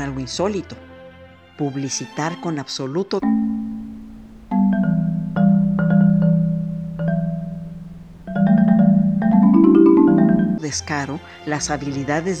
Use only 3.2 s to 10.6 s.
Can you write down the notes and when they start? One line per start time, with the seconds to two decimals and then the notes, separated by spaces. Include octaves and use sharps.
3.22 A3 C#4
4.51 G3 B3
4.73 F#3
4.84 E3
5.36 E3 G3
5.79 E3
5.90 E3 G3
6.01 E3
6.22 E3
7.00 E3
7.08 F#3
8.27 F#3
8.35 E3 G3
8.47 F#3 A3
8.58 F#3 A3
8.68 F#3 A3
8.79 E3 G3
9.22 F#3 A3
9.32 G3 B3
9.42 A3 C#4
9.54 C#4 E4
9.64 D4 F#4
9.75 E4 G4
9.86 C#4 E4
9.97 B3 D4
10.08 E3 G3
10.18 F#3 A3
10.29 F#3
10.39 F#3